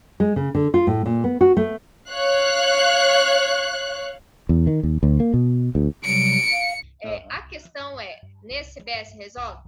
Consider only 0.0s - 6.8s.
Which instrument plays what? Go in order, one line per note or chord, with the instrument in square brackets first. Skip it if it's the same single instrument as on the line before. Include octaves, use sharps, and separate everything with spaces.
[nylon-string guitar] G#3
C#3
D3
F4
A2
A#2
B3
F#4
A3
[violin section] C#5 F5 F#6
[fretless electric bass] E2
D#3
D#2
D2
A#3
B2
D2
[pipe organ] C3 F#3 G3 [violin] C#7 [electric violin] D7
[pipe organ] F5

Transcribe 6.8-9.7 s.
É, uhum. A questão é, nesse CBS resolve?